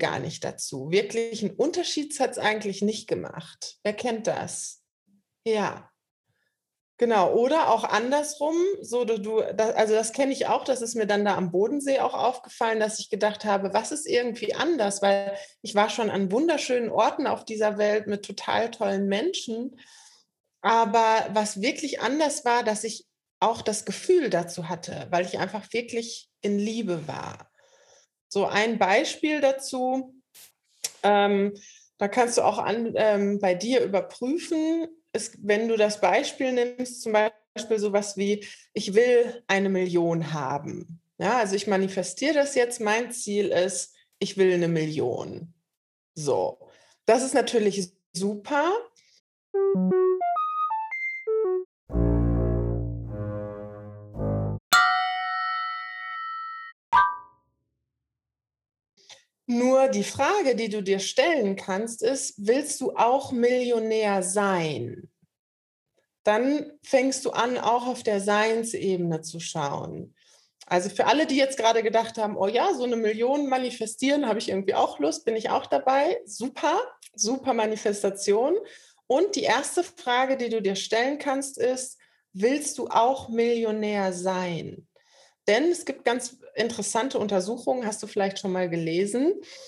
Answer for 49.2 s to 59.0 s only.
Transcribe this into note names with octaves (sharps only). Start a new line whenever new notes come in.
G4
F#3
F#4
F5
D#6
A5
C7
A4
F#4
A#1
G#2
G#1
F#5 D6 E6 F6 A#6 B6
A#5 B5 D6 G6